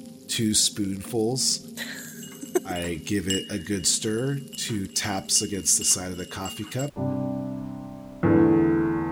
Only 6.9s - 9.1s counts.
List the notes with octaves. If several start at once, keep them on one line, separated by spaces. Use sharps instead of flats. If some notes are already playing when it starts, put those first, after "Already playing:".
C3 G3 D4
E2 D3 A3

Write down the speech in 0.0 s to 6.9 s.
two spoonfuls. I give it a good stir, two taps against the side of the coffee cup,